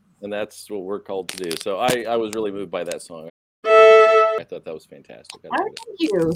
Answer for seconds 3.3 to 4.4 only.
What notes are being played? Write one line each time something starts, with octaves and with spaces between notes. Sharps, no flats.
A4 E5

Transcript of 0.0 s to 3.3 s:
and that's what we're called to do. So I I was really moved by that song.